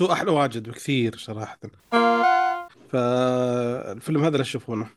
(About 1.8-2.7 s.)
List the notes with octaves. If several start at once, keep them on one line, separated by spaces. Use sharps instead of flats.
A#3 F4
F#5